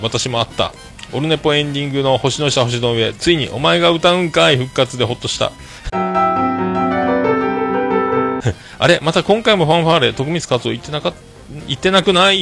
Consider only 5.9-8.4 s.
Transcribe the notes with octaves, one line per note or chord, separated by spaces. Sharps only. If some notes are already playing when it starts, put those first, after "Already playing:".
F#3 E5 G5
E4 E5 G5
C4 E5 G5
F#3
E5 G5
C4
D5 F#5
C4
B4 D5
C3 A4 C5
G4
G3
A4
G3
G4 B4
G3 A4
B4
C3 A4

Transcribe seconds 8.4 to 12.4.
あれまた今回もファンファーレ徳光勝夫言ってなか言ってなくない？